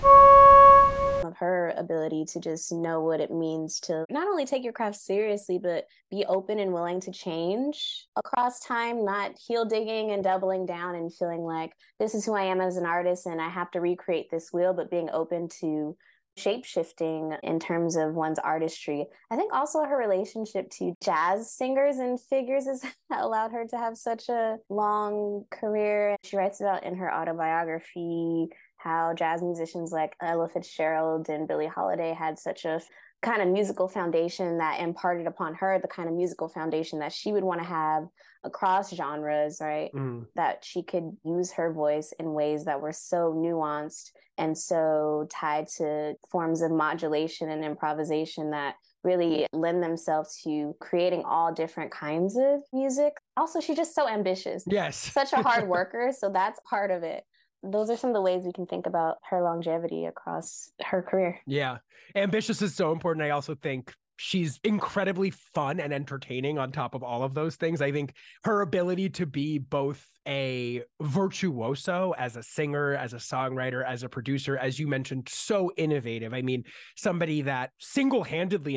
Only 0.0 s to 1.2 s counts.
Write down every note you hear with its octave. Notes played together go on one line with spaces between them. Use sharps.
C#5